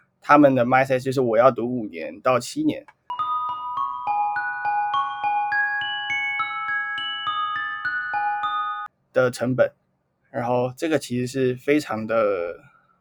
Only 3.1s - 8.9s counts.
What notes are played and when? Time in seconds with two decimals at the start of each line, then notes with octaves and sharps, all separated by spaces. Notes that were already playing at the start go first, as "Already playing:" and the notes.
Already playing: B5
3.19 D#6
3.49 B5
3.77 C#6
4.07 G#5
4.36 F#6
4.65 G#5
4.94 C#6
5.24 G#5
5.52 G#6
5.81 F#7
6.10 C#7
6.39 E6
6.68 G#6
6.98 F#7
7.27 D#6
7.56 A6
7.85 F#6
8.14 G#5
8.43 D#6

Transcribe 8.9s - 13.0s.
的成本，然后这个其实是非常的，